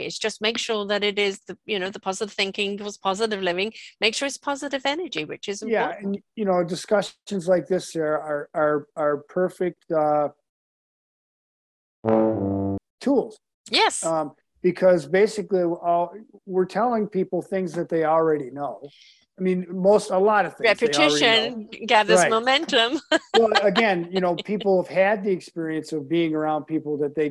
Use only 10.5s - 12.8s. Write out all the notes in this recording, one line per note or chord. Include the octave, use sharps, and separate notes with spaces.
A2
G2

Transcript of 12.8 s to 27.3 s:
tools Yes. um, because basically all, we're telling people things that they already know. I mean, most a lot of things. they already know. Repetition gathers Right. momentum. well, again, you know, people have had the experience of being around people that they